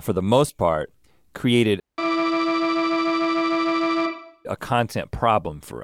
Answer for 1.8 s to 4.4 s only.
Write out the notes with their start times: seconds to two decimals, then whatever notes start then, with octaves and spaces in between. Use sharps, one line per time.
1.98 E4 D6